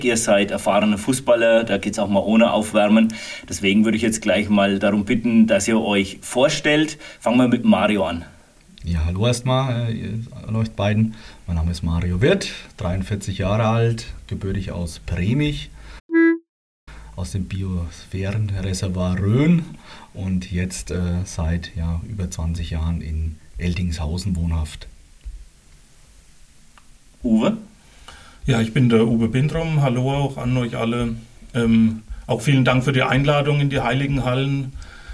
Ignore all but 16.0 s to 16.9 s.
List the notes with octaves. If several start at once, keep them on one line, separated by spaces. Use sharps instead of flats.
E4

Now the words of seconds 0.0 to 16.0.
Ihr seid erfahrene Fußballer, da geht es auch mal ohne Aufwärmen. Deswegen würde ich jetzt gleich mal darum bitten, dass ihr euch vorstellt. Fangen wir mit Mario an. Ja, hallo erstmal äh, an euch beiden. Mein Name ist Mario Wirth, 43 Jahre alt, gebürtig aus Premich,